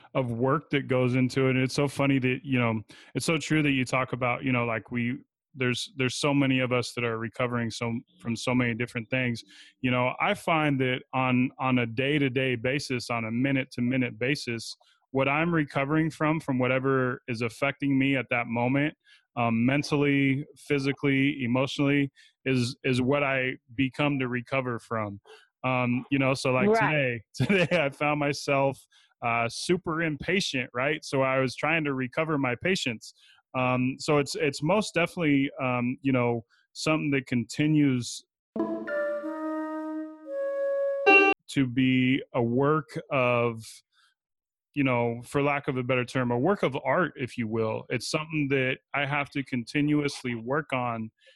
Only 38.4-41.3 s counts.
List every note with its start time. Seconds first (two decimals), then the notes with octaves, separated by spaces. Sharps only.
38.56 A3 E4
38.87 D5 F6 A6
39.23 D#4
40.26 C#5
41.06 D#4 G4 G#4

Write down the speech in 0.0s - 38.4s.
of work that goes into it, and it's so funny that you know it's so true that you talk about you know like we there's there's so many of us that are recovering so from so many different things you know i find that on on a day to day basis on a minute to minute basis what i'm recovering from from whatever is affecting me at that moment um, mentally, physically, emotionally is is what I become to recover from. Um, you know, so like right. today, today I found myself uh, super impatient, right? So I was trying to recover my patience. Um, so it's it's most definitely um, you know something that continues